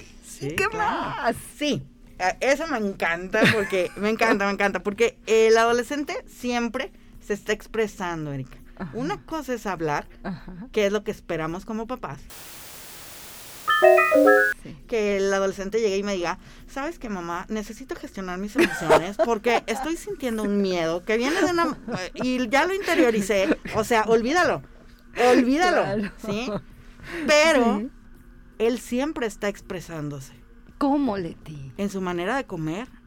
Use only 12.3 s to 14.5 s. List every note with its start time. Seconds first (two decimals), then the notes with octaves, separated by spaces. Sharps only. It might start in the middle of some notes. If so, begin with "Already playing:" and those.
13.68 D#6 E6 A6 G7
13.82 F#4 D#5 E5 F#5 A#6 E7
13.97 D#6 E6 A#6 B6 D#7
14.11 D4 C5 C#5 D#5
14.24 G#4 C5 F#5 E6 G#6 A6
14.37 F#6 G#6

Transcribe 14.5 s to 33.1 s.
Sí. Que el adolescente llegue y me diga, ¿sabes qué, mamá? Necesito gestionar mis emociones porque estoy sintiendo un miedo que viene de una... eh, y ya lo interioricé. O sea, olvídalo. Olvídalo. Claro. ¿Sí? Pero Sí. él siempre está expresándose ¿Cómo, Leti? en su manera de comer,